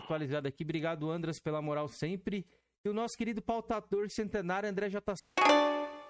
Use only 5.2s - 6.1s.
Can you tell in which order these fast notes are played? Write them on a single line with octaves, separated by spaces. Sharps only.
F#4 G#4 D4 D5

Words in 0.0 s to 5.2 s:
atualizado aqui. Obrigado, Andras, pela moral sempre. E o nosso querido pautador centenário, André J.